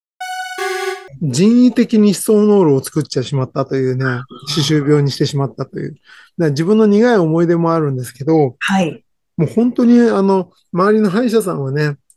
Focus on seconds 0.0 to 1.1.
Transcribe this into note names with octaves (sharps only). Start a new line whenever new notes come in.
F#5 F#6
F#4 G4 F#5 G#6 C7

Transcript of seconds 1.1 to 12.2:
人為的に思想濃炉を作っちゃしまったというね、歯周病にしてしまったという。自分の苦い思い出もあるんですけど、はい。もう本当にあの、周りの歯医者さんはね、